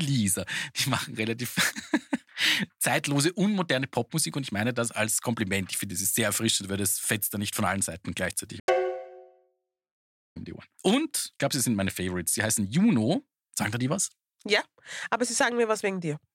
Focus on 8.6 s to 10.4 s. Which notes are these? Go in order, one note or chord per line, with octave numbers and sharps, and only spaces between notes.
F#4 C5 E5 F#5